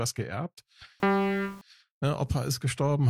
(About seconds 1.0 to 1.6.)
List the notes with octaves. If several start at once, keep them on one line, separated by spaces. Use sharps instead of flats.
G3